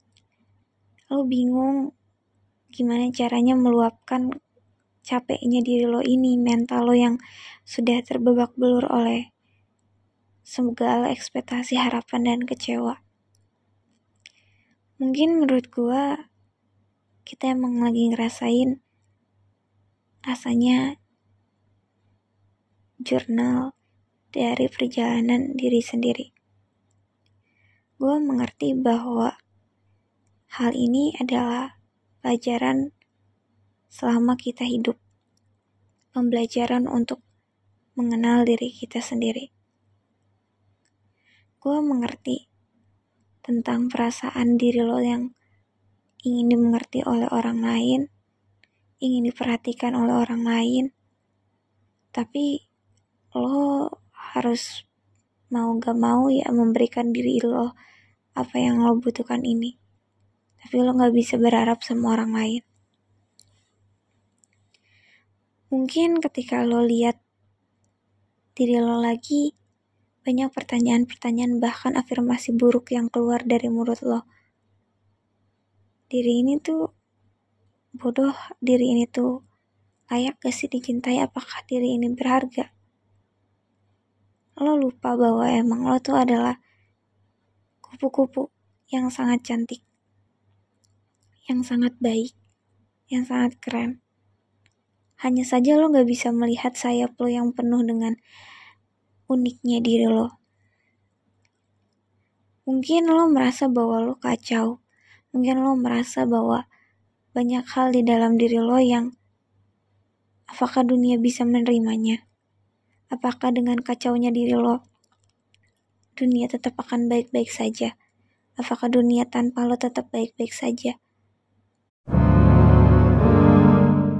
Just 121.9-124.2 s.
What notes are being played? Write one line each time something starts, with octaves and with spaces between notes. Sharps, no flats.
D2 G#2 B2 F3 F#3
G2 D3 G#3 A#3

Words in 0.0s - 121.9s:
Lo bingung gimana caranya meluapkan capeknya diri lo ini, mental lo yang sudah terbebak belur oleh segala ekspektasi, harapan, dan kecewa. Mungkin menurut gua kita emang lagi ngerasain rasanya jurnal dari perjalanan diri sendiri. Gue mengerti bahwa hal ini adalah pelajaran selama kita hidup. Pembelajaran untuk mengenal diri kita sendiri. Gue mengerti tentang perasaan diri lo yang ingin dimengerti oleh orang lain, ingin diperhatikan oleh orang lain, tapi lo harus mau gak mau ya memberikan diri lo apa yang lo butuhkan ini. Tapi lo gak bisa berharap sama orang lain. Mungkin ketika lo lihat diri lo lagi, banyak pertanyaan-pertanyaan bahkan afirmasi buruk yang keluar dari mulut lo. Diri ini tuh bodoh, diri ini tuh layak gak sih dicintai, apakah diri ini berharga? Lo lupa bahwa emang lo tuh adalah kupu-kupu yang sangat cantik, yang sangat baik, yang sangat keren hanya saja lo gak bisa melihat sayap lo yang penuh dengan uniknya diri lo. Mungkin lo merasa bahwa lo kacau. Mungkin lo merasa bahwa banyak hal di dalam diri lo yang apakah dunia bisa menerimanya? Apakah dengan kacaunya diri lo, dunia tetap akan baik-baik saja? Apakah dunia tanpa lo tetap baik-baik saja?